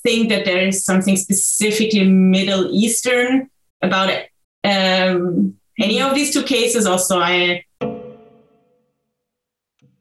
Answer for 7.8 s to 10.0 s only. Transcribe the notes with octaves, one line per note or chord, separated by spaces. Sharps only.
E2 C#3 A3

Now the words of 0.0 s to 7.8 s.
think that there is something specifically Middle Eastern about it. Um, any of these two cases. Also, I